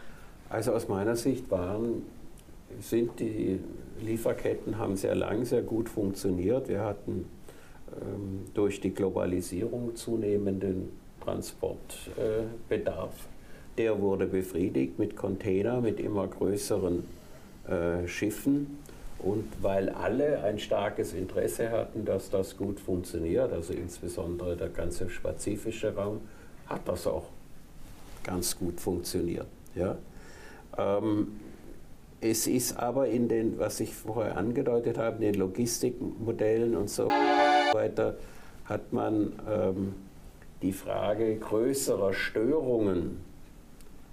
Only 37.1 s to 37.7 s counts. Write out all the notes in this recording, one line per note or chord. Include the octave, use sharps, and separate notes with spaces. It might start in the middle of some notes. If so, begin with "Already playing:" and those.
Already playing: D4 F4 G#4
D5 F#5